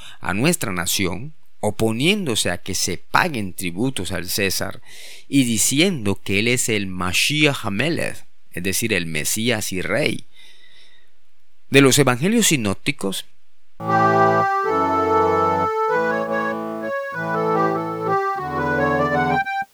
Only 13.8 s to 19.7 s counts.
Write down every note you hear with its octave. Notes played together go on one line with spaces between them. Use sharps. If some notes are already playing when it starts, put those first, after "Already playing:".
Already playing: A2 E3
G4
F#2 E3 A4
A2 E3 B4
C#5
C#5
C#5
A2 E3 B4
A4
G4
A4
G4
E2 D3 F#4
B4
C#5
D5
F#5
G5
G5